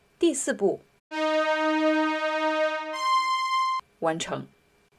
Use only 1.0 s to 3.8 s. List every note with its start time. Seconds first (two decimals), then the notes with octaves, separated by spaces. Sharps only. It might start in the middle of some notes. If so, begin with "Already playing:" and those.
1.11 D#4
2.92 C6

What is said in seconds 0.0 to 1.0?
第四步